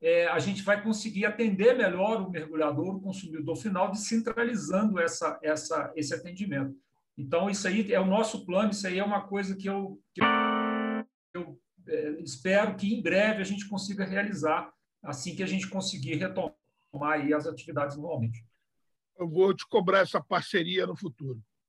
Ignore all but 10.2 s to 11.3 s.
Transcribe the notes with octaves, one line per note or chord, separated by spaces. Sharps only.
A3 C4 A#4 D5 F#5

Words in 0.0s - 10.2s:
a gente vai conseguir atender melhor o mergulhador, o consumidor final, descentralizando essa, essa, esse atendimento. Então, isso aí é o nosso plano, isso aí é uma coisa que eu, que